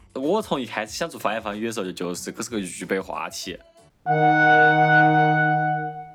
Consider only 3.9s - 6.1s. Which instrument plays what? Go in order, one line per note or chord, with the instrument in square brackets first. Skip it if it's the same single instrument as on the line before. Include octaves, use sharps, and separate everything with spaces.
[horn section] D#3 F#5